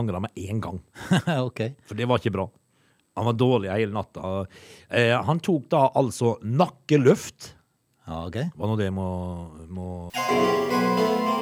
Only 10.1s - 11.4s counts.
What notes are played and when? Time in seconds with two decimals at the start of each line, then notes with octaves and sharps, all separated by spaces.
10.14 C5 D#5 F5 F#5 G#5 A#5
10.29 B1 F#2 C#3 E4 D5
10.43 C#4 G4
10.69 B1 B4 C5 F#5 G#5
10.97 A3 B3 F4 A4
11.26 A#3 C4